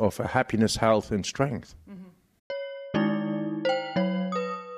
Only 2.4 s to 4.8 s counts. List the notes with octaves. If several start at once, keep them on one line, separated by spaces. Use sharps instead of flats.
C#5
D#3 G#3 D#4 E4 D5
C5 G5
F#3 C#5
B4 D#6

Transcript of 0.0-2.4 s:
of happiness, health, and strength.